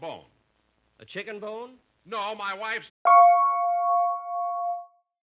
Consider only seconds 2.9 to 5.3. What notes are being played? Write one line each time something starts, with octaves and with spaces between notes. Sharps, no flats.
F5 C#6